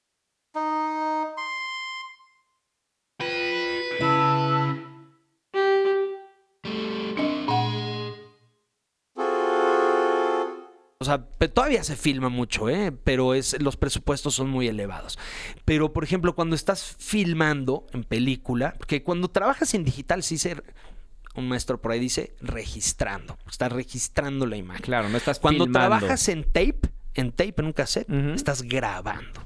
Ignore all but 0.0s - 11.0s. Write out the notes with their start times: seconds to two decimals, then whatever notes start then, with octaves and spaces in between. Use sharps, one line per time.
0.55 D#4
1.37 C6
3.21 F4 B4 G5
4.01 C#3 C#4 E4 A5 E6
5.54 G4
6.65 G3 A3
7.17 C4 D4 A#4 D#5
7.48 A#2 G#4 F#5 C6
9.18 C4 F4 F#4 G#4 A4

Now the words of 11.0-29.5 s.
O sea, todavía se filma mucho, ¿eh? Pero es, los presupuestos son muy elevados. Pero, por ejemplo, cuando estás filmando en película, porque cuando trabajas en digital, sí se. Un maestro por ahí dice registrando. Estás registrando la imagen. Claro, no estás Cuando filmando. trabajas en tape, en tape, en un cassette, estás grabando.